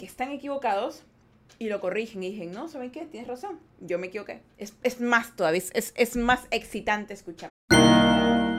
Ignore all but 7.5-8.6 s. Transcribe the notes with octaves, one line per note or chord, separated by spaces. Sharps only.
C2 D#3 A#3 F#6 C7 G7